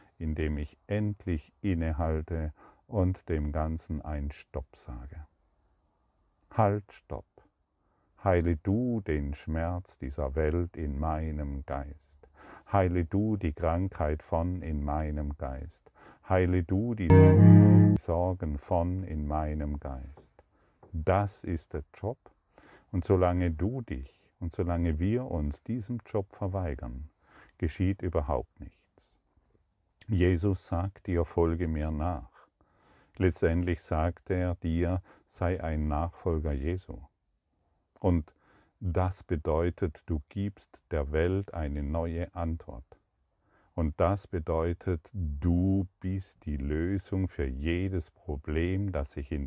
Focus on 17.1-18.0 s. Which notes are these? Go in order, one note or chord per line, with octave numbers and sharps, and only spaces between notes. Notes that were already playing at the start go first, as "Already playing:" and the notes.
Already playing: F#2 D#3
G#2 F3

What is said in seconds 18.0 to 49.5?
Sorgen von in meinem Geist. Das ist der Job. Und solange du dich und solange wir uns diesem Job verweigern, geschieht überhaupt nichts. Jesus sagt dir, folge mir nach. Letztendlich sagt er dir, sei ein Nachfolger Jesu. Und das bedeutet, du gibst der Welt eine neue Antwort. Und das bedeutet, du bist die Lösung für jedes Problem, das sich in